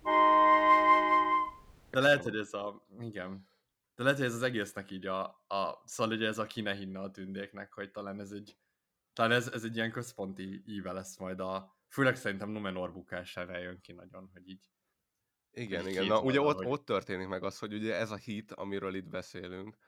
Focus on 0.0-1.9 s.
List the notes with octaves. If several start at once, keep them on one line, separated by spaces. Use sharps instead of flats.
G#3 D#4 F#4 C6